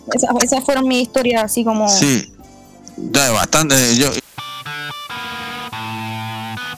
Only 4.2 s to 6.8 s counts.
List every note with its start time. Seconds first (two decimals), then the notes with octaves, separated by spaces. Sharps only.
4.38 C3 D5
4.66 D3
4.91 D5
5.10 A#3 B3
5.73 A2
6.57 D#2 B3